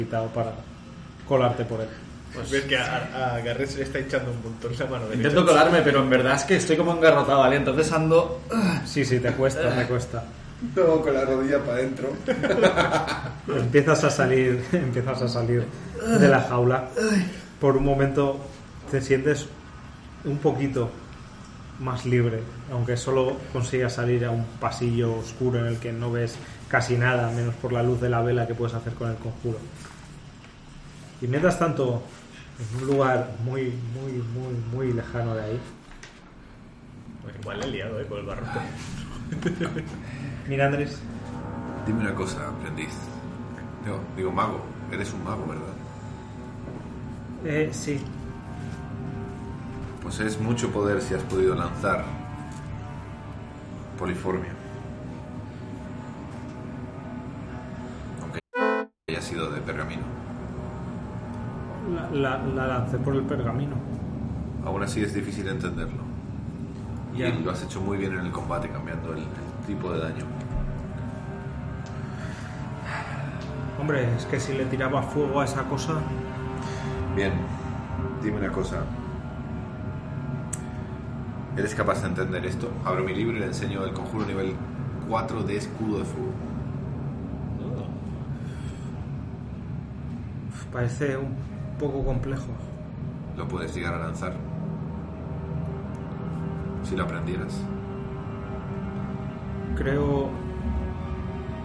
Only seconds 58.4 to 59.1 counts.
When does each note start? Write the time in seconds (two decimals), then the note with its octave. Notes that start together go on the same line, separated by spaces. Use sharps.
58.54 B4
58.57 C4
58.60 A3